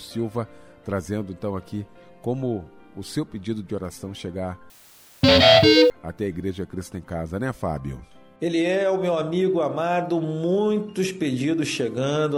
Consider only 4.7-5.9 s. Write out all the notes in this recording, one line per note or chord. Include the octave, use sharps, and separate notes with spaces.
C4 A4 C#5
D#5 E5 F#5
D#4 A4
B4